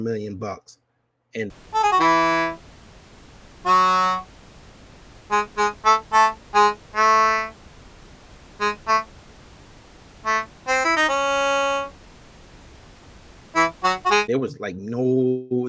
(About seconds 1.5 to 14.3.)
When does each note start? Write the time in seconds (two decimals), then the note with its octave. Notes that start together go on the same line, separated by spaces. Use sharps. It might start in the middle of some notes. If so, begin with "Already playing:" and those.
1.74 A4
1.83 G#4
1.92 F#4
2.00 E3 E4
3.66 F#3 F#4
5.31 G#3 G#4
5.58 G#3 G#4
5.85 A3 A4
6.13 A3 A4
6.55 G#3 G#4
6.95 A3
8.61 G#3
8.88 A3
10.26 A3
10.68 C4
10.84 E4
10.97 D#4
11.09 C#4
13.56 E3 E4
13.84 F#3 F#4
14.06 F#4
14.11 G#3 G#4